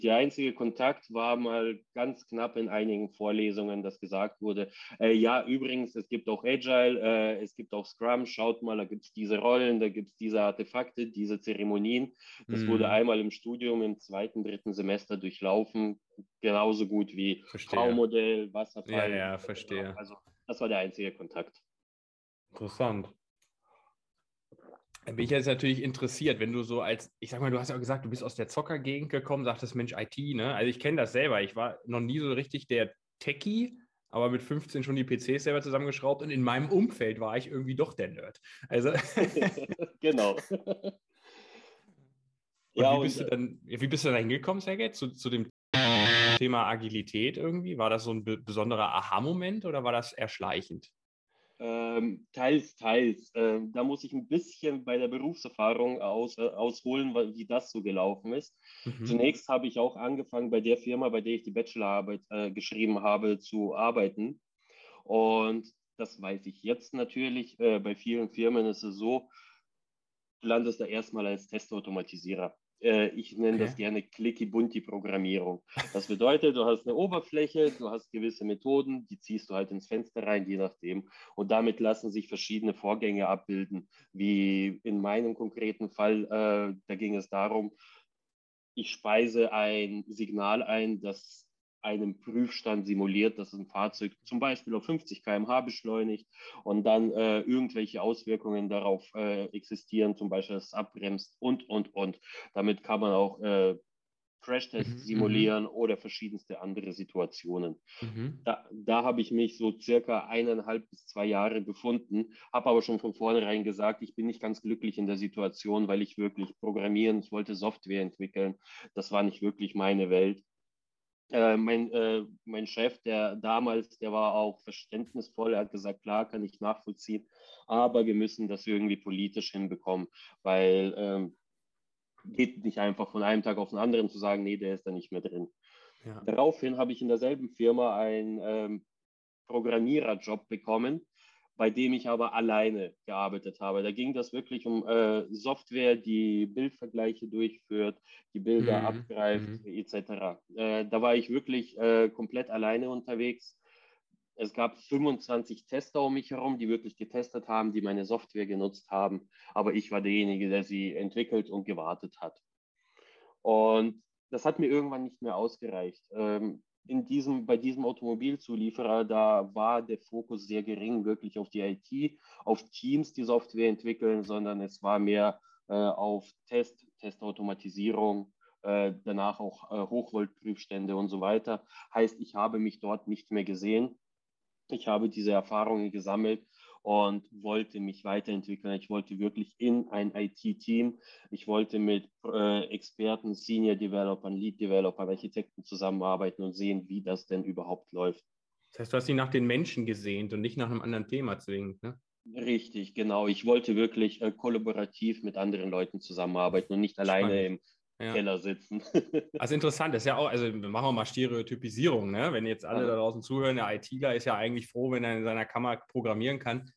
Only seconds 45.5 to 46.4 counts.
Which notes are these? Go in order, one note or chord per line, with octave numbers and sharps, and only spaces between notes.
C3
A#2
G#2
A#2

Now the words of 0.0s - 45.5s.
Der einzige Kontakt war mal ganz knapp in einigen Vorlesungen, dass gesagt wurde, äh, ja, übrigens, es gibt auch Agile, äh, es gibt auch Scrum, schaut mal, da gibt es diese Rollen, da gibt es diese Artefakte, diese Zeremonien. Das mhm. wurde einmal im Studium im zweiten, dritten Semester durchlaufen, genauso gut wie V-Modell, Wasserfall. Ja, ja, verstehe. Also das war der einzige Kontakt. Interessant. Da bin ich jetzt natürlich interessiert, wenn du so als, ich sag mal, du hast ja gesagt, du bist aus der Zockergegend gekommen, sagtest Mensch, IT, ne? Also ich kenne das selber. Ich war noch nie so richtig der Techie, aber mit 15 schon die PCs selber zusammengeschraubt und in meinem Umfeld war ich irgendwie doch der Nerd. Also. genau. ja, wie, bist und, du dann, wie bist du da hingekommen, Sergej, zu, zu dem